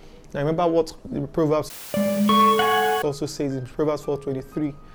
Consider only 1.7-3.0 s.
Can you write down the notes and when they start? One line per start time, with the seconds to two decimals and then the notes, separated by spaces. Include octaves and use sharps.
1.94 G#3 D5
2.29 A4 C#6
2.59 F#5 G#5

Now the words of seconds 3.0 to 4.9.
also says in Proverbs 4:23,